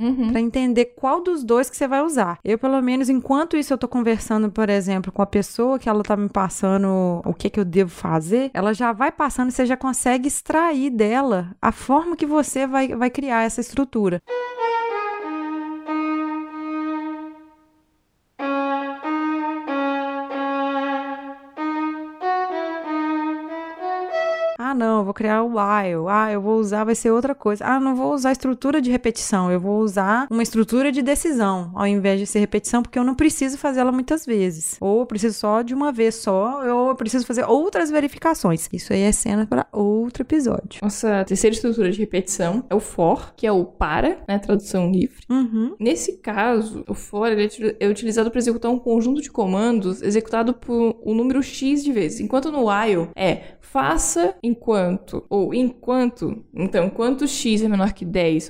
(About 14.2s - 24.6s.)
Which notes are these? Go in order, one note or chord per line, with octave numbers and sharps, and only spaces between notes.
B4
A#4
G#4
D#4
D#4
D#4
C#4
D#4
C#4
C#4
D#4
F#4
E4
D#4
E4
F#4
E5